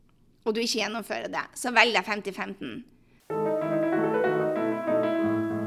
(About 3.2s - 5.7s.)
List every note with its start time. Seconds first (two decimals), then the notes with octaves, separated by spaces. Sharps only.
3.30 D#3 G#3 A4
3.45 D#4
3.61 D#3 G#3 E4
3.71 D#4
3.83 E4
3.92 D#3 F#3 A3 F#4
4.04 A4
4.14 B4
4.24 D#3 F#3 A3 F#4
4.40 D#4
4.56 B2 A3 E4
4.72 E4
4.87 B2 A3 D#4
5.03 E4
5.19 G#3
5.24 A2
5.50 A2 G#3